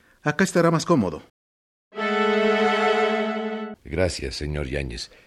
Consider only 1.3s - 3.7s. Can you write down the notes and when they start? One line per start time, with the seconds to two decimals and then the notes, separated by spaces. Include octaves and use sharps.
1.96 G#3 A3 A4 E5 F#5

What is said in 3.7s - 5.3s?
Gracias, señor Yáñez.